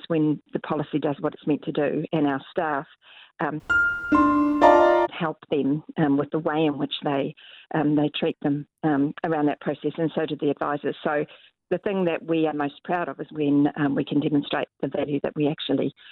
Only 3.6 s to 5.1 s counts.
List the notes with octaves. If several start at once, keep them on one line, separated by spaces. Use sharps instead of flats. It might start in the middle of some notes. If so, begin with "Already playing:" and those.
F6
D4 C6
F4 D5 D#5 F5 A5 A#5